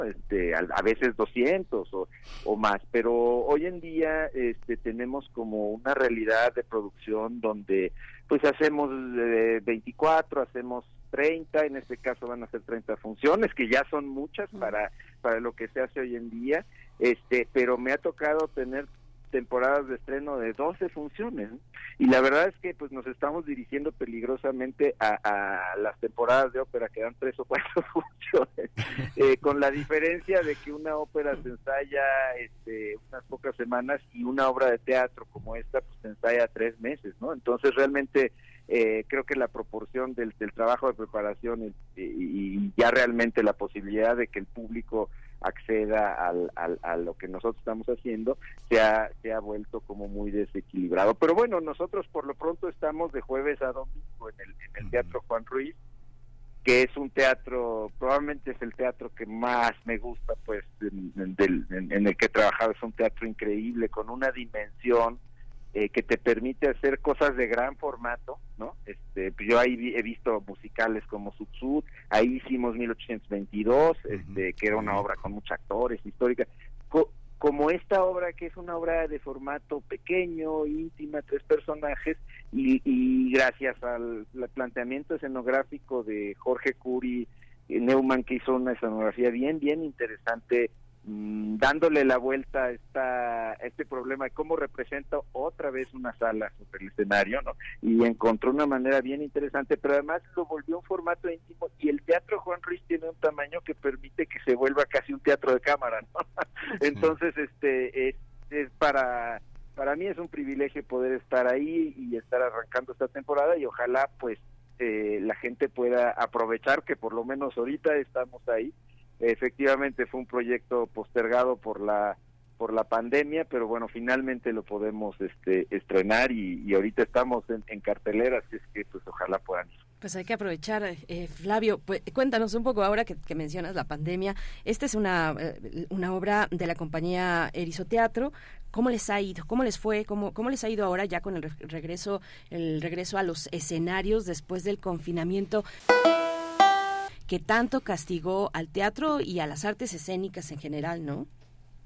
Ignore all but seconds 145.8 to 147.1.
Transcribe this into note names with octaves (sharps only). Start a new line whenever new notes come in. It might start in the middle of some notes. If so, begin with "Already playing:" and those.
B4
E4
G4